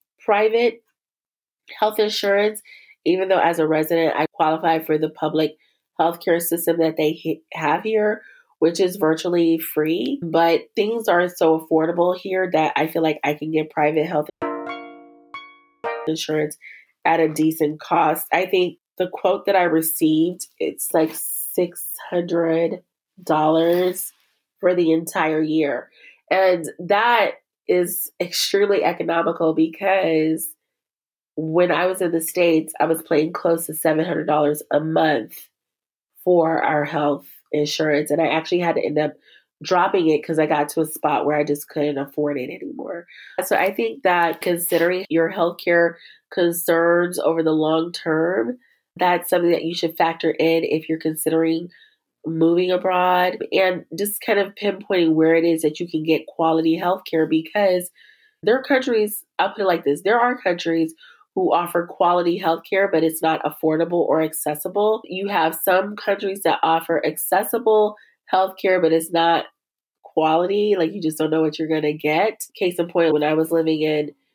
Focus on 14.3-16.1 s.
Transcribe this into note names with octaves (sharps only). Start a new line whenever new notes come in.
D4 F4 A#4 E5
F5 C#6
C#6
A#4 D5 D#5 F5 G5